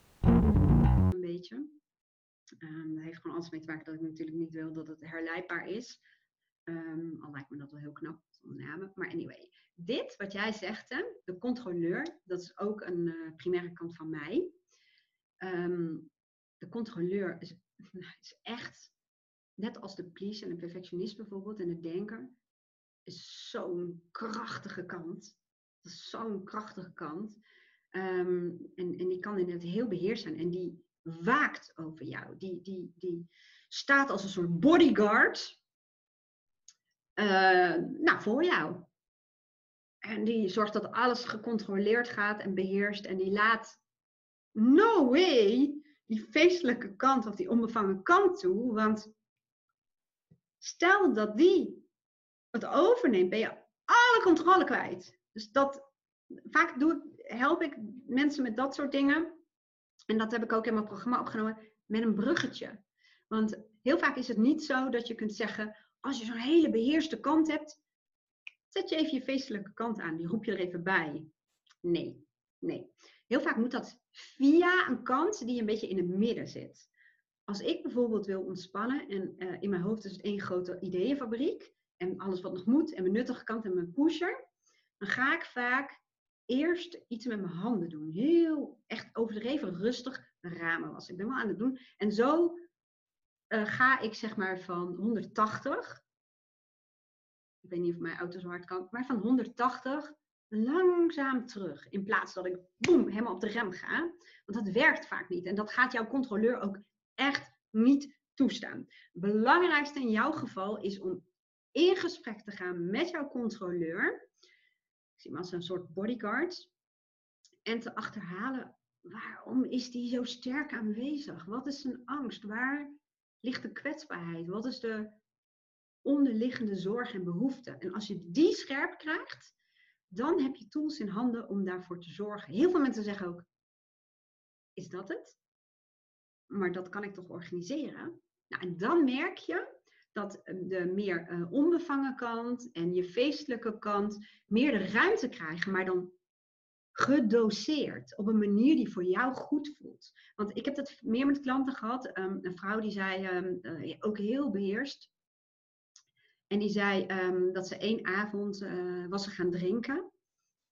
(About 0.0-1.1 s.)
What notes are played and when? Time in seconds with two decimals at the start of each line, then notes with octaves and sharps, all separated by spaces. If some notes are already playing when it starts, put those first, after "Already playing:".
0.24 E1 A#1 F3 A#3
0.43 D#2 G#3 A3
0.54 B1 F#2 D3
0.68 A#1 D3 F3 A#3
0.84 B1
0.98 F#2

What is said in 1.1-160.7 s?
een beetje. Um, heeft gewoon alles mee te maken dat ik natuurlijk niet wil dat het herleidbaar is. Um, al lijkt me dat wel heel knap zonder namen. Maar anyway, dit wat jij zegt, hè, de controleur, dat is ook een uh, primaire kant van mij. de controleur is, is echt, net als de please en de perfectionist bijvoorbeeld en de denker, is zo'n krachtige kant. Dat is zo'n krachtige kant. Um, en, en die kan inderdaad heel beheerst zijn. En die waakt over jou. Die, die, die staat als een soort bodyguard nou, voor jou. En die zorgt dat alles gecontroleerd gaat en beheerst. En die laat, no way, die feestelijke kant of die onbevangen kant toe. Want stel dat die het overneemt, ben je alle controle kwijt. Dus dat, vaak doe, help ik mensen met dat soort dingen. En dat heb ik ook in mijn programma opgenomen met een bruggetje. Want heel vaak is het niet zo dat je kunt zeggen, als je zo'n hele beheerste kant hebt, zet je even je feestelijke kant aan, die roep je er even bij. Nee, nee. Heel vaak moet dat via een kant die een beetje in het midden zit. Als ik bijvoorbeeld wil ontspannen en uh, in mijn hoofd is het één grote ideeënfabriek en alles wat nog moet en mijn nuttige kant en mijn pusher, dan ga ik vaak eerst iets met mijn handen doen. Heel echt overdreven rustig ramen was. Ik ben wel aan het doen. En zo uh, ga ik zeg maar van 180, ik weet niet of mijn auto zo hard kan, maar van 180 langzaam terug. In plaats dat ik boem, helemaal op de rem ga. Want dat werkt vaak niet. En dat gaat jouw controleur ook echt niet toestaan. Belangrijkste in jouw geval is om in gesprek te gaan met jouw controleur. Ik zie hem als een soort bodyguard. En te achterhalen, waarom is die zo sterk aanwezig? Wat is zijn angst? Waar ligt de kwetsbaarheid? Wat is de onderliggende zorg en behoefte? En als je die scherp krijgt, dan heb je tools in handen om daarvoor te zorgen. Heel veel mensen zeggen ook, is dat het? Maar dat kan ik toch organiseren? Nou, en dan merk je dat de meer uh, onbevangen kant en je feestelijke kant meer de ruimte krijgen, maar dan gedoseerd op een manier die voor jou goed voelt. Want ik heb dat meer met klanten gehad. Um, een vrouw die zei, um, uh, ook heel beheerst. En die zei um, dat ze één avond uh, was ze gaan drinken.